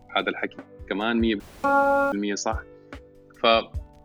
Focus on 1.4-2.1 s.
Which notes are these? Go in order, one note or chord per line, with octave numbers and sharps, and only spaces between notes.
C#4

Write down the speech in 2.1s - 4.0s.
100% صح؟ ف